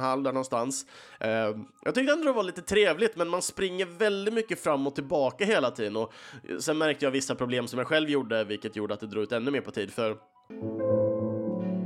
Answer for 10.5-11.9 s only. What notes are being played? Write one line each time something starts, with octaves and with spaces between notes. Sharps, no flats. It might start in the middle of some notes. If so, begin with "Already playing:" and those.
Already playing: A3 C4
A2
C5
A2 B4
A2
F#3